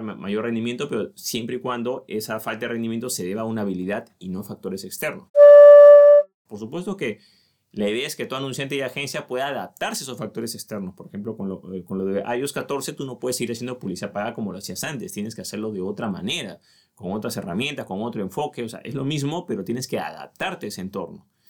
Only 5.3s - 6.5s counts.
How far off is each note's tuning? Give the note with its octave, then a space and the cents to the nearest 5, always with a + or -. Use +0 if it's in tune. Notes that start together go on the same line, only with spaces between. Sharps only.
D5 -20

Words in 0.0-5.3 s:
mayor rendimiento, pero siempre y cuando esa falta de rendimiento se deba a una habilidad y no a factores externos.